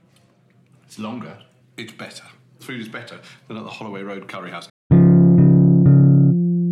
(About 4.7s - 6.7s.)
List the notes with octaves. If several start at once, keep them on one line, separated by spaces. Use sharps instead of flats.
C#3 F3
C#3
C#3